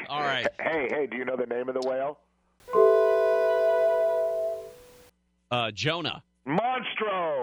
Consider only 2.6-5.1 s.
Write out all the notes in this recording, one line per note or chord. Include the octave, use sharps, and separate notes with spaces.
G4 A4 B4 E5 C6